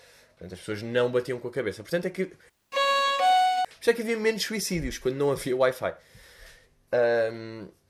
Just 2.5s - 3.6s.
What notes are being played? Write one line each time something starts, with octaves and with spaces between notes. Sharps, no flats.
C#5
F#5